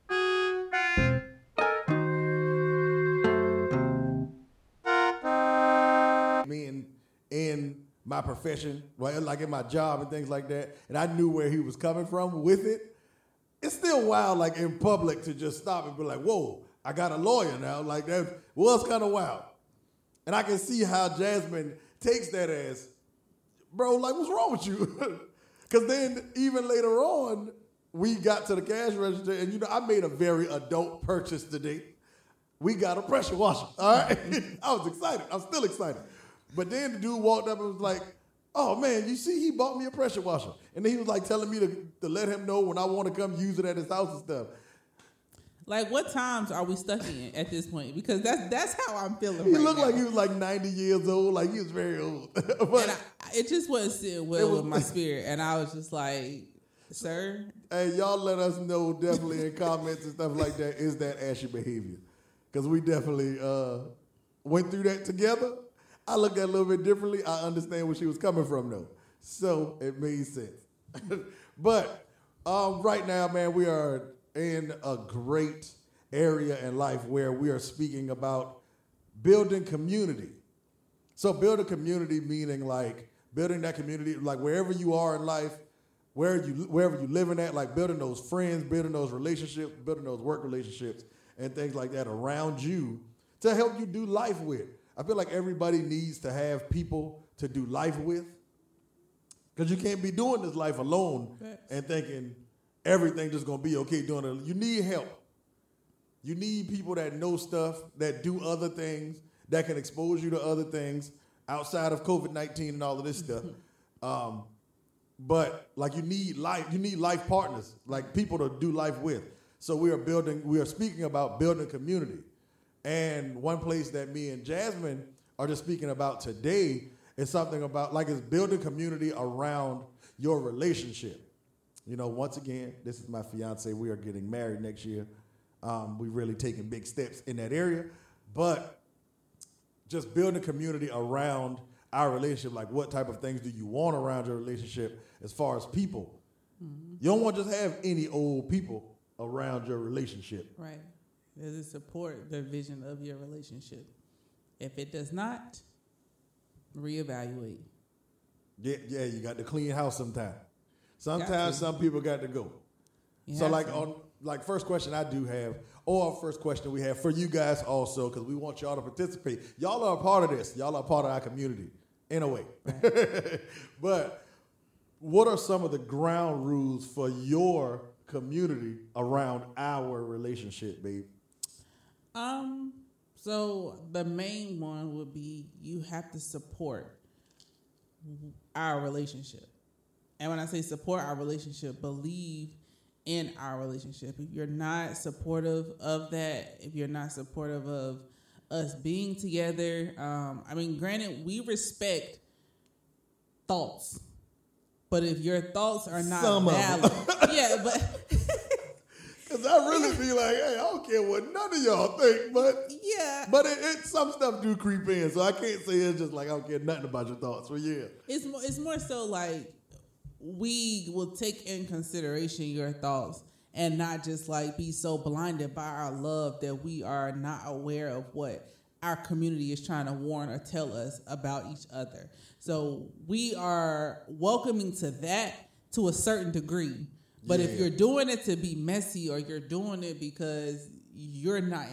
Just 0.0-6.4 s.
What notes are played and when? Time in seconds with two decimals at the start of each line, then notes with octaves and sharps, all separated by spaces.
0.10 F#4 G#4
0.73 F4 F#5
0.97 E1 C4
1.58 A4 A#4 D#5 G#5
1.88 D#3 D#4 F#4 C5
3.24 F#2 A3
3.71 D#2 C3
4.86 F4 A#4 F#5 A#5
5.24 C4 D#4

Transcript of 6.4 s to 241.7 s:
men in my profession, right? Like in my job and things like that, and I knew where he was coming from with it. It's still wild, like in public, to just stop and be like, "Whoa, I got a lawyer now." Like that was kind of wild. And I can see how Jasmine takes that as, bro, like, what's wrong with you? Because then, even later on, we got to the cash register, and you know, I made a very adult purchase today. We got a pressure washer. All right. I was excited. I'm still excited. But then the dude walked up and was like, oh man, you see, he bought me a pressure washer. And then he was like telling me to, to let him know when I want to come use it at his house and stuff. Like what times are we stuck in at this point? Because that's that's how I'm feeling. He right looked now. like he was like 90 years old, like he was very old. but and I, it just wasn't sitting well was- with my spirit, and I was just like, "Sir, Hey, y'all let us know definitely in comments and stuff like that. Is that ashy behavior? Because we definitely uh, went through that together. I look at it a little bit differently. I understand where she was coming from, though. So it made sense. but um, right now, man, we are in a great area in life where we are speaking about building community. So build a community meaning like building that community, like wherever you are in life, where you wherever you living at, like building those friends, building those relationships, building those work relationships, and things like that around you to help you do life with. I feel like everybody needs to have people to do life with. Because you can't be doing this life alone and thinking everything just gonna be okay doing it. You need help. You need people that know stuff, that do other things, that can expose you to other things outside of COVID nineteen and all of this stuff. Um, but like you need life, you need life partners, like people to do life with. So we are building, we are speaking about building community. And one place that me and Jasmine are just speaking about today is something about like it's building community around your relationship. You know, once again, this is my fiance. We are getting married next year. Um, we really taking big steps in that area, but just building a community around our relationship. Like, what type of things do you want around your relationship as far as people? You don't want to just have any old people around your relationship. right? Does it support the vision of your relationship? If it does not, reevaluate. Yeah, yeah, you got to clean house sometime. Sometimes some people got to go. You so like to. on like first question I do have, or first question we have for you guys also, because we want y'all to participate. Y'all are a part of this. Y'all are part of our community in a way. but what are some of the ground rules for your community around our relationship, babe? Um, so the main one would be you have to support our relationship. And when I say support our relationship, believe in our relationship. If you're not supportive of that, if you're not supportive of us being together, um, I mean, granted, we respect thoughts, but if your thoughts are not Some valid, yeah, but Because I really be like, hey, I don't care what none of y'all think, but yeah, but it, it some stuff do creep in, so I can't say it's just like I don't care nothing about your thoughts. But yeah, It's more, it's more so like we will take in consideration your thoughts and not just like be so blinded by our love that we are not aware of what our community is trying to warn or tell us about each other. So we are welcoming to that to a certain degree. But if you're doing it to be messy or you're doing it because you're not